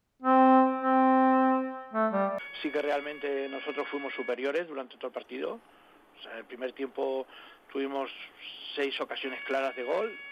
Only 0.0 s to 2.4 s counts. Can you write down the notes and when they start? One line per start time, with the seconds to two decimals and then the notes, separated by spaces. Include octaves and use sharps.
0.22 C4
0.79 C4
1.93 A3
2.12 G3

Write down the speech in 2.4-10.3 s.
sí que realmente nosotros fuimos superiores durante todo el partido. O sea, en el primer tiempo tuvimos seis ocasiones claras de gol,